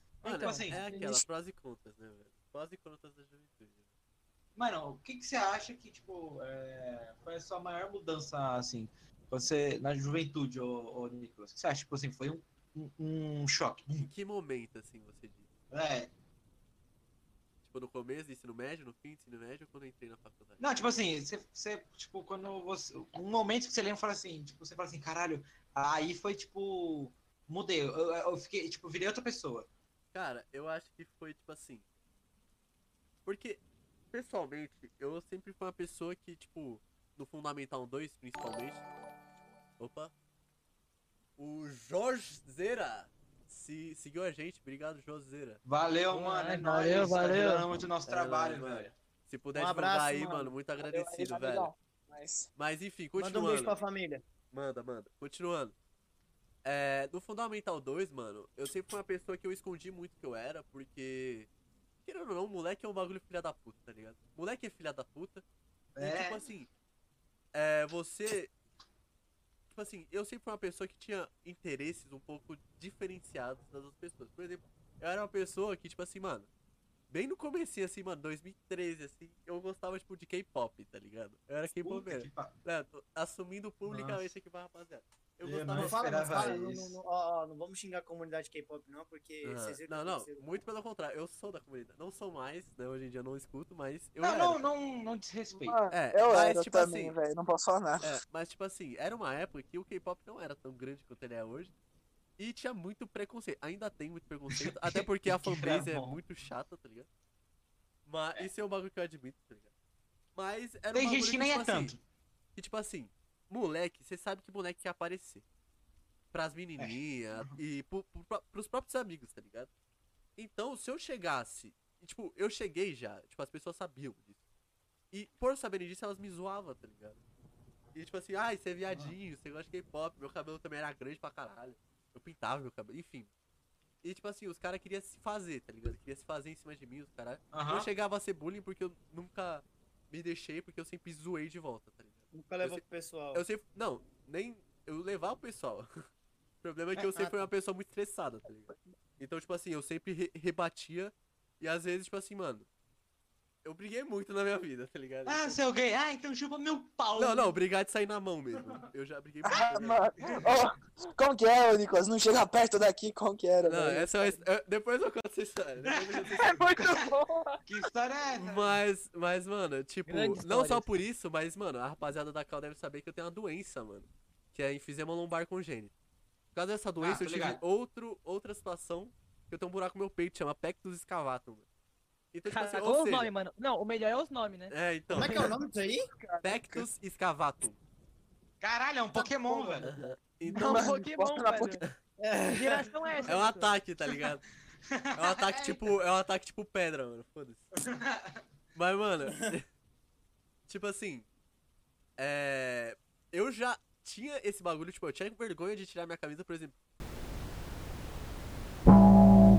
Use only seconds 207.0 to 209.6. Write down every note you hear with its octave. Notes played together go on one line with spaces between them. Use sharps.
A1 E3 G3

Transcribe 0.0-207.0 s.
Mano, Então, assim, é aquela, prós e contras, né, velho? Prós e contras da juventude. Mano, o que, que você acha que, tipo, é, foi a sua maior mudança, assim, você, na juventude, ô, ô Nicolas? O que você acha? Tipo assim, foi um, um, um choque. Em que momento, assim, você diz? É, Tipo, no começo do ensino médio, no fim do ensino médio, ou quando eu entrei na faculdade? Não, tipo assim, você, você, tipo, quando você. Um momento que você lembra fala assim, tipo, você fala assim, caralho, aí foi tipo. Mudei, eu, eu- eu fiquei, tipo, virei outra pessoa. Cara, eu acho que foi tipo assim. Porque, pessoalmente, eu sempre fui uma pessoa que, tipo, no Fundamental 2, principalmente. Opa. O Jorge Zera se, seguiu a gente. Obrigado, Jorge Zera. Valeu, Pô, mano. É, é, nóis. valeu, Tá valeu. muito o nosso É, trabalho, mano, velho. Se puder Um divulgar abraço, aí, mano. mano, muito Valeu aí, agradecido, velho. Mas Mas enfim, Manda um beijo continuando. pra família. Manda, manda. Continuando. É, no Fundamental 2, mano, eu sempre fui uma pessoa que eu escondi muito que eu era, porque. Querendo ou não, moleque é um bagulho filha da puta, tá ligado? Moleque é filha da puta. E É. tipo assim. É, você. Tipo assim, eu sempre fui uma pessoa que tinha interesses um pouco diferenciados das outras pessoas. Por exemplo, eu era uma pessoa que, tipo assim, mano. Bem no comecinho, assim, mano, 2013, assim, eu gostava, tipo, de K-pop, tá ligado? Eu era K-pop tô assumindo publicamente Nossa. aqui pra rapaziada. Eu Eu gostava não Não não esperava fala. Não, isso. não, não, ó, ó, não vamos xingar a comunidade K-pop, não, porque Aham. vocês viram Não, que não, aconteceu. muito pelo contrário. Eu sou da comunidade. Não sou mais, né? Hoje em dia eu não escuto, mas eu Não, era. não, não, não desrespeita. mano, É, eu mas, era tipo também, assim- velho. Não posso falar nada. É, mas tipo assim, era uma época que o K-pop não era tão grande quanto ele é hoje. E tinha muito preconceito. Ainda tem muito preconceito. até porque a fanbase é muito chata, tá ligado? Mas isso é um bagulho que eu admito, tá ligado? Mas era um Tem gente que nem tipo é assim, tanto. Que tipo assim, moleque, você sabe que moleque quer aparecer. Pras menininhas e pro, pro, pro- pros próprios amigos, tá ligado? Então, se eu chegasse. e, Tipo, eu cheguei já, tipo, as pessoas sabiam disso. E por saberem disso, elas me zoavam, tá ligado? E tipo assim, ai, você é viadinho, você gosta de K-pop, meu cabelo também era grande pra caralho. Eu pintava meu cabelo, enfim. E tipo assim, os caras queriam se fazer, tá ligado? Queria se fazer em cima de mim, os caras. Eu chegava a ser bullying porque eu nunca me deixei, porque eu sempre zoei de volta, tá ligado? Nunca levou pro pessoal. Eu sempre. Não, nem. Eu levar o pessoal. o problema é que eu sempre fui uma pessoa muito estressada, tá ligado? Então, tipo assim, eu sempre re- rebatia. E às vezes, tipo assim, mano. Eu briguei muito na minha vida, tá ligado? Ah, seu gay. Ah, então chupa meu pau. Não, não, brigar de sair na mão mesmo. Eu já briguei muito. Ah, mano. Ó, como que é, ô, Nicolas? Não chega perto daqui, como que era, Não, velho? essa é uma eu- Depois eu conto essa história. É muito bom. Que história é essa? Mas, mas, mano, tipo, Grande não só por isso, mas, mano, a rapaziada da Cal deve saber que eu tenho uma doença, mano. Que é enfisema lombar congênito. Por causa dessa doença, tô eu tive ligado. outro, outra situação que eu tenho um buraco no meu peito, chama pectus escavatum. mano. Então, tipo assim, Caraca, ou os seja, nomes, mano. Não, o melhor é os nomes, né? É, então, Como é que é o nome disso aí? pectus escavatum. Caralho, é um Pokémon, velho. Então, Não, Pokémon, bota na velho. Geração é essa? é um ataque, tá ligado? É um ataque tipo, é um ataque tipo pedra, mano. Foda-se. Mas, mano, tipo assim, é, eu já tinha esse bagulho, tipo, eu tinha vergonha de tirar minha camisa, por exemplo,